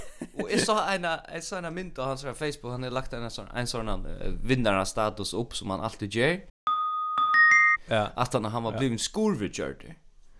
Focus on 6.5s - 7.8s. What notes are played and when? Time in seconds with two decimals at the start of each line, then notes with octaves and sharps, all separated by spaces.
6.67 D#6
7.18 D#6
7.34 A#6
7.51 C7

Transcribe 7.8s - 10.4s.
Ja. Att han han var blivit skorvigerd.